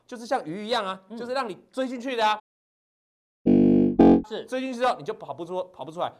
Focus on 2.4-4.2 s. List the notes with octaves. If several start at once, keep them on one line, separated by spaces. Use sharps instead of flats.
G1
F#1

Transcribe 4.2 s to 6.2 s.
是追进去之后你就跑不出，跑不出来。